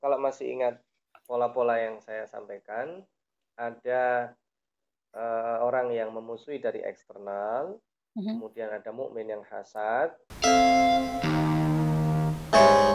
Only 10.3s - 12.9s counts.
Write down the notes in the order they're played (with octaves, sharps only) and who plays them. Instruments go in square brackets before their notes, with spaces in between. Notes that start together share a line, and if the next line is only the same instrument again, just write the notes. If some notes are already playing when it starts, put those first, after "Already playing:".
[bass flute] C4 [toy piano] A4 D5 [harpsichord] E5 [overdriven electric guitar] F5
[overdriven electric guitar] D#2 [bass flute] D#4
[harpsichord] G#2 G#3 C#5 [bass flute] G3 [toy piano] A#4 B4 E5